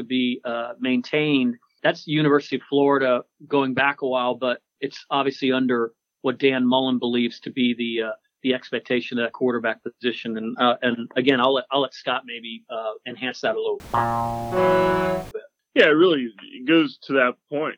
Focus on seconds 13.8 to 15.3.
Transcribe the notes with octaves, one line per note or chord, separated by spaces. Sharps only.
A#2
E3 F#3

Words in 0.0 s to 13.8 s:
be uh, maintained. That's the University of Florida going back a while, but it's obviously under what Dan Mullen believes to be the uh, the expectation of that quarterback position. And uh, and again, I'll let I'll let Scott maybe uh, enhance that a little